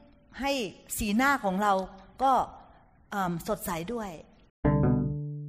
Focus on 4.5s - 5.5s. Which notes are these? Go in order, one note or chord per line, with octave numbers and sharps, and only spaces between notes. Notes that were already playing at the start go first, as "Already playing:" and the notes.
C2 D3
B2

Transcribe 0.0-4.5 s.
ให้สีหน้าของเราก็เอิ่มสดใสด้วย